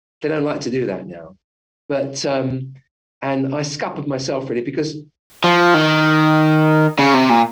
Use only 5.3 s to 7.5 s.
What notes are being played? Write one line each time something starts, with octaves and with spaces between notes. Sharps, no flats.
F3
D#3
C#3
C3
A#2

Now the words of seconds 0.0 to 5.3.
They don't like to do that now. But um, and I scuppered myself really because